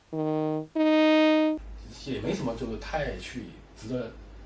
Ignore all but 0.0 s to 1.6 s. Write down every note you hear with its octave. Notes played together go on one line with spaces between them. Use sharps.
D#3
D#4